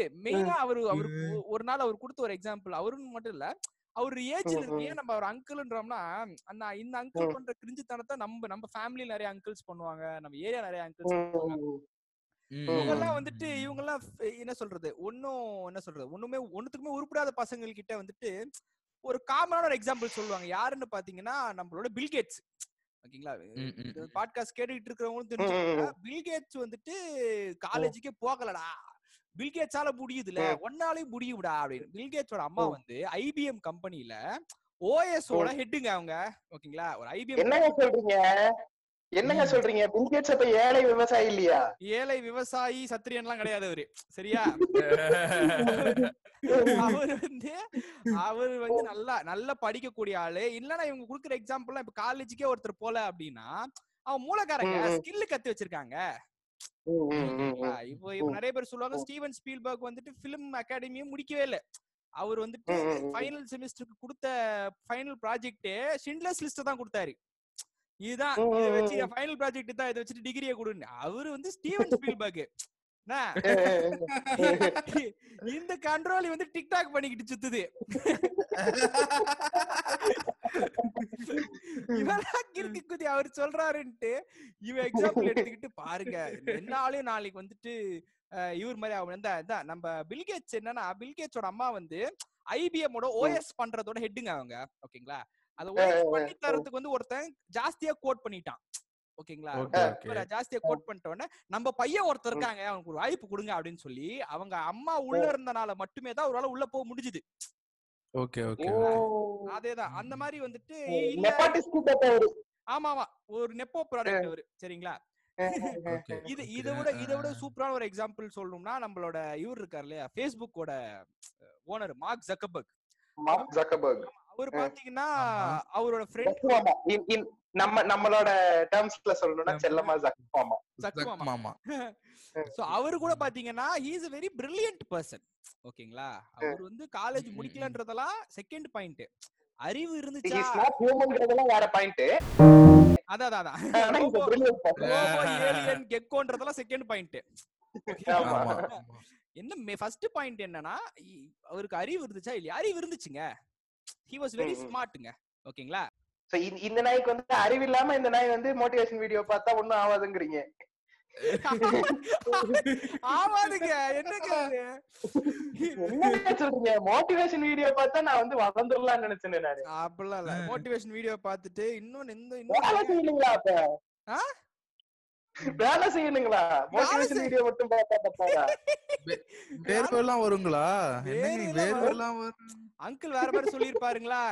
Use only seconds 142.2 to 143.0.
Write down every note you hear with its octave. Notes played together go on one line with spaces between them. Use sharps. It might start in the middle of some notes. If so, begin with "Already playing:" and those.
D#3 D5
F2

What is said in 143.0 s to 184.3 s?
அதான் அதான், geckoன்றதெல்லாம் செகண்ட் பாயிண்ட் என்ன ஃபர்ஸ்ட் பாயிண்ட் என்னன்னா அவருக்கு அறிவு இருந்துச்சா இல்லையா? அறிவு இருந்துச்சுங்க. He was very. ஸ்மார்ட்டுங்க ஓகேங்களா? So, இந்த- நாய்க்கு வந்து அறிவில்லாம இந்த நாய் வந்து மோட்டிவேஷன் வீடியோ பார்த்தா ஒண்ணும் ஆகாதுங்கிறீங்க ஆமாதுங்க என்னங்க சொல்றீங்க? மோட்டிவேஷன் வீடியோ பார்த்தா நான் வந்து வளர்ந்துடலாம்னு நினைச்சேன் நானு. அப்படிலாம் இல்ல. மோட்டிவேஷன் வீடியோ பார்த்துட்டு இன்னொன்னு வேலை இன்னொன்னு செய்யணுங்களா அப்ப? ஆ? வேலை செய்யணுங்களா? மோட்டிவேஷன் வீடியோ மட்டும் பார்த்தா பத்தாதா வேர்வெல்லாம் வருங்களா? வேர்வெல்லாம் அங்கிள் வேற மாதிரி சொல்லியிருப்பாருங்களா?